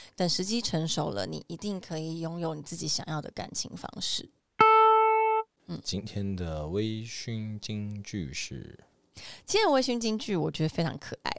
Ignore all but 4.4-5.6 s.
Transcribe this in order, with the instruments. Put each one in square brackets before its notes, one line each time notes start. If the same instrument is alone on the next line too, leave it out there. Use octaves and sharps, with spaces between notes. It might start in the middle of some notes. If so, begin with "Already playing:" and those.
[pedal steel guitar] A4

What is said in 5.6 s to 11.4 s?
嗯，今天的微醺金句是，今天的微醺金句我觉得非常可爱。